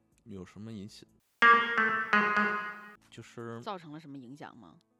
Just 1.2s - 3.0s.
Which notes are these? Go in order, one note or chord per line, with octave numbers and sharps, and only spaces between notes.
A#3
A3
G#3
G#3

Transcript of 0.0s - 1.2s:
有什么影响？